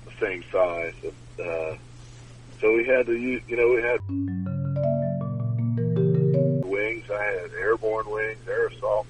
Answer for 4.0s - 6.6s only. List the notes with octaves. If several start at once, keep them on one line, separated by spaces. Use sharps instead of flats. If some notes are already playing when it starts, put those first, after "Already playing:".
Already playing: G2
C#4
F#3
C#3
C#3
D5
A#3 E5
F#3
A#2
A#2
A#3
E3 A#4
C#3 G4
C#3 A#4
B3 C#5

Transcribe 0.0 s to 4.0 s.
the same size. And, uh, so we had to use, you know, we had